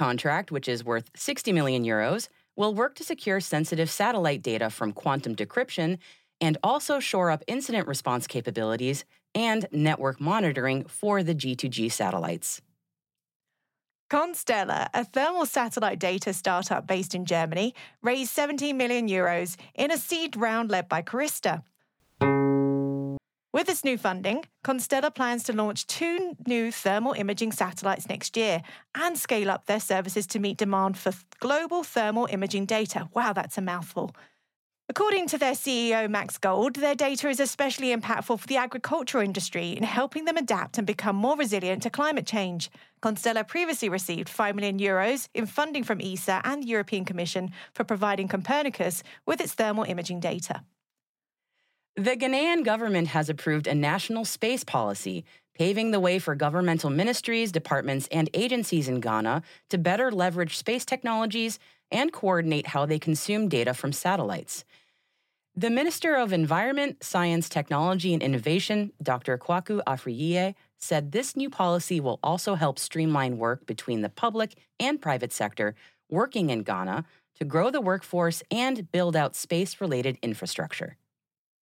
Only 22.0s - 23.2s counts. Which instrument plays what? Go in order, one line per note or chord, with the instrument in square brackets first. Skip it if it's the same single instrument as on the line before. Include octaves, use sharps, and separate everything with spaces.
[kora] C#3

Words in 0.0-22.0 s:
contract, which is worth 60 million euros, will work to secure sensitive satellite data from quantum decryption and also shore up incident response capabilities and network monitoring for the G2G satellites. Constellr, a thermal satellite data startup based in Germany, raised 17 million euros in a seed round led by Karista.